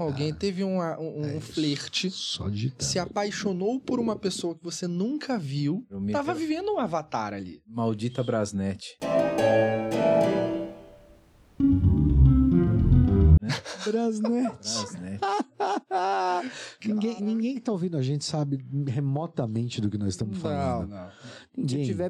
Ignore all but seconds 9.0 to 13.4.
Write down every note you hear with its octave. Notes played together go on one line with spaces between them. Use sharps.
D2 E3 G3 C4 G4 E5
D#4
A2 C#5 G5
C#3 E3 G3 A3 A#3
F#3 G3
C#4
F#2
D2
D4
C2
C4
F3
A2
F1
B3
G2
D#2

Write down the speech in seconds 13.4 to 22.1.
né? Brasnet. Brasnet. ninguém, ninguém que tá ouvindo a gente sabe remotamente do que nós estamos falando. não. Se Ninguém. tiver